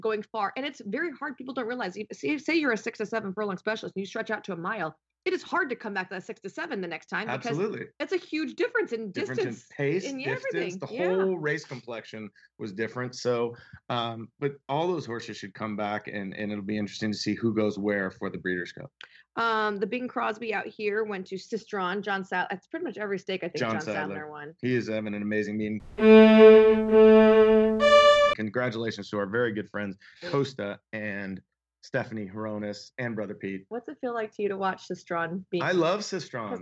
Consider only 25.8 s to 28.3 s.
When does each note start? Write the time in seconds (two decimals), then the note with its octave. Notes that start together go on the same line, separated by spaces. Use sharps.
25.98 A3
26.88 A3
27.82 D5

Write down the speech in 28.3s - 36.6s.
Congratulations to our very good friends Kosta and Stephanie Hronis and brother Pete. What's it feel like to you to watch Cistron? Being, I love Cistron.